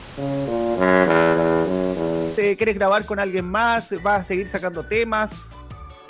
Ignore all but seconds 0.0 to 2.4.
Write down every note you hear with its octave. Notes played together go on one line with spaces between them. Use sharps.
C#3
A#2
F#2
E2
E2
F#2
E2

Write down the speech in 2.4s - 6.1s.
Eh, ¿Quieres grabar con alguien más? ¿Vas a seguir sacando temas?